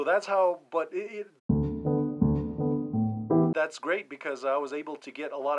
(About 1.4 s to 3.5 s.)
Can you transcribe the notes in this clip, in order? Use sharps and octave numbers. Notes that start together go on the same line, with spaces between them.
D2
D3 B3
D2
D3 B3
A2
E3 B3 E4 G4